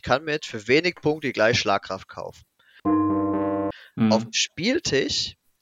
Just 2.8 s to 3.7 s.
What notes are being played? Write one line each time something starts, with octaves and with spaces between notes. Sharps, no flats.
G2 D#4 A#4 F5 C6
G2
G2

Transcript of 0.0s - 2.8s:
kann mir jetzt für wenig Punkte gleich Schlagkraft kaufen.